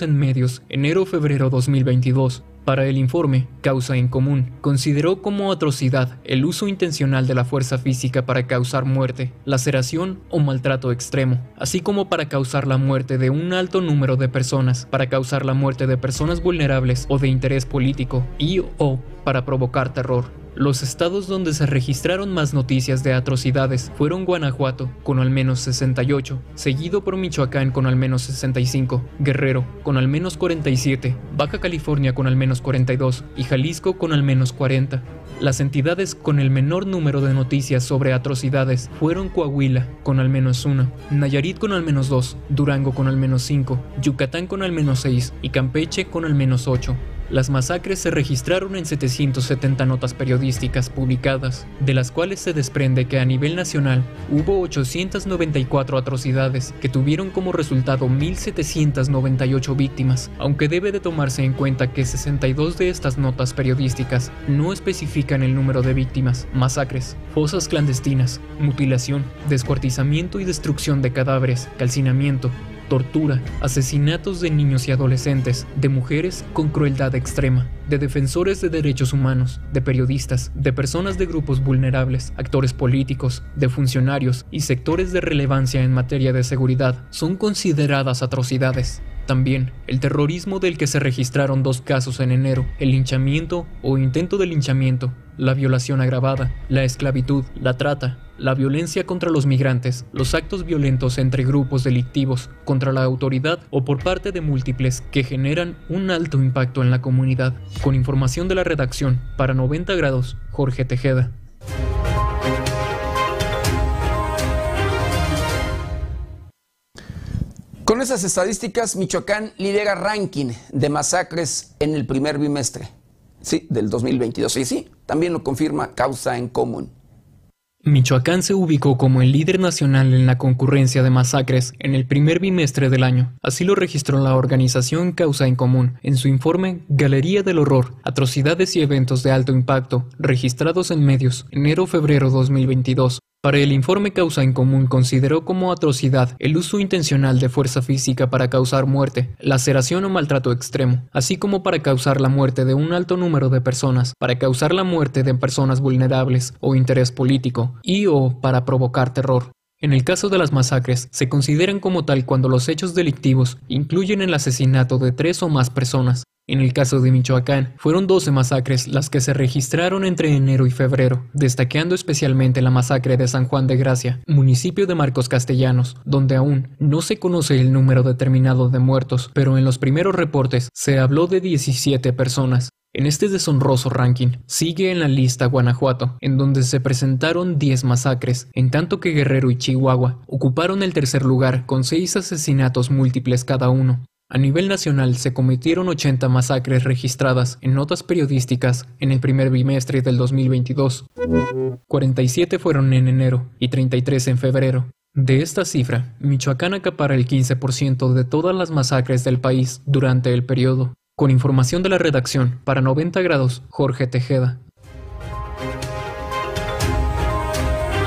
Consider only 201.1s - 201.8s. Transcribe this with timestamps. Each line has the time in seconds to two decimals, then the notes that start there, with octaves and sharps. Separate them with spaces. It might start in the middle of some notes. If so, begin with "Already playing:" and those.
201.19 E2 B4
201.33 C3 B4
201.48 C3
201.62 B2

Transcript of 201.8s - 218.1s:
47 fueron en enero y 33 en febrero. De esta cifra, Michoacán acapara el 15% de todas las masacres del país durante el periodo. Con información de la redacción, para 90 grados, Jorge Tejeda.